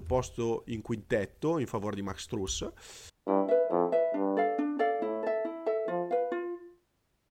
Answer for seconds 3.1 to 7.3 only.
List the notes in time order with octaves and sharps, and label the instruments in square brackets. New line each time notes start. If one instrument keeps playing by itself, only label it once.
[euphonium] G2 [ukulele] E4
[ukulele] B4 E5
[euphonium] F2 [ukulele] E4
[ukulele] B4 E5
[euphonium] G2 [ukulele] D4
[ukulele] A4 D5 F5
D4
A4 D5 F5
[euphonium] A2 [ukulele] E4
[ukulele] A4 E5
E4
A4 E5
[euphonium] F3 [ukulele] F4
[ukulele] B4 F5
F4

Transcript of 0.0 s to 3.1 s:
posto in quintetto in favore di Max Truss.